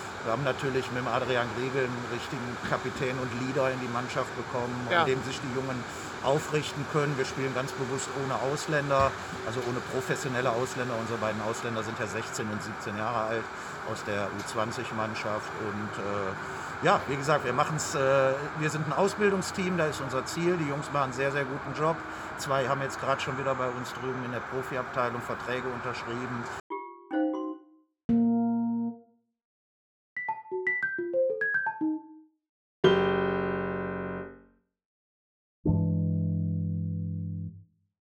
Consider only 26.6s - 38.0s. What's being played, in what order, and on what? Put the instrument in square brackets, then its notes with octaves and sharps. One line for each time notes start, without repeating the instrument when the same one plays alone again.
[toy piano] F4 G4
C#4 D#4 C5 F5
F#4 C6
[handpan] A#3
[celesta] B6
A5
F#4
B6
G6
F4
C5
A4
G#6
G6
A5
D#4
[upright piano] F#1 G4 G7
[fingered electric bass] G2 E3 G#3 D4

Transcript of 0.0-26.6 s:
Wir haben natürlich mit dem Adrian Griegel einen richtigen Kapitän und Leader in die Mannschaft bekommen, ja. an dem sich die Jungen aufrichten können. Wir spielen ganz bewusst ohne Ausländer, also ohne professionelle Ausländer. Unsere beiden Ausländer sind ja 16 und 17 Jahre alt aus der U20-Mannschaft. Und äh, ja, wie gesagt, wir machen es, äh, wir sind ein Ausbildungsteam, da ist unser Ziel. Die Jungs machen einen sehr, sehr guten Job. Zwei haben jetzt gerade schon wieder bei uns drüben in der Profiabteilung Verträge unterschrieben.